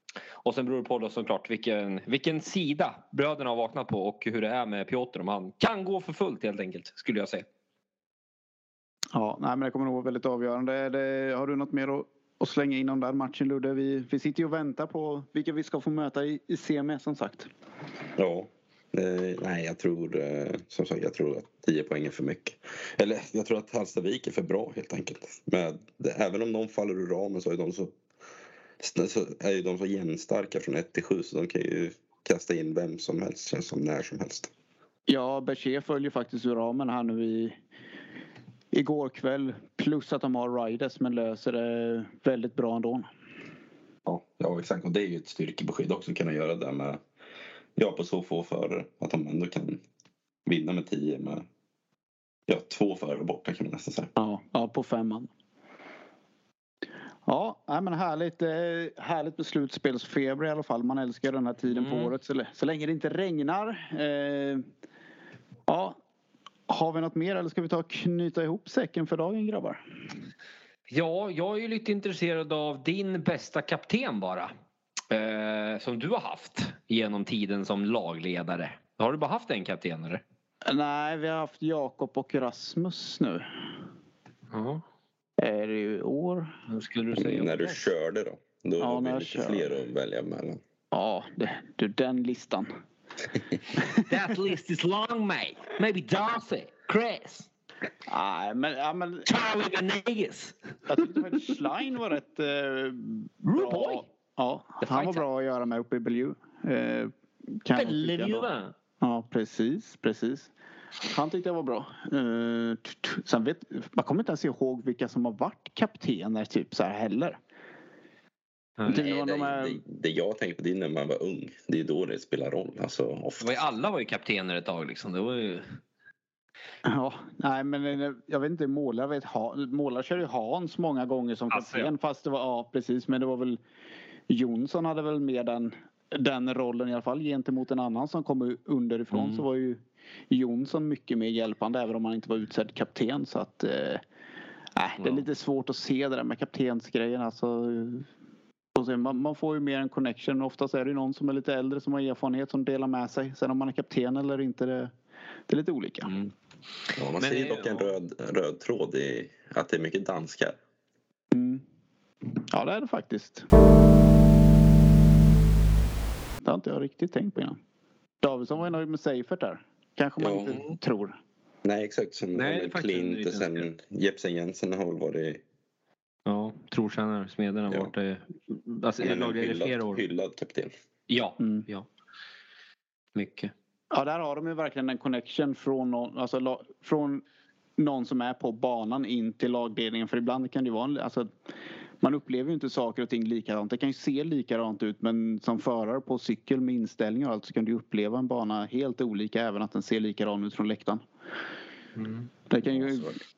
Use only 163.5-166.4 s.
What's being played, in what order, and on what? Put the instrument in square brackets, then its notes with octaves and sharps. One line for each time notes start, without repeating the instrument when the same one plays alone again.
[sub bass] G#1 [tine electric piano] D#3 G3 A3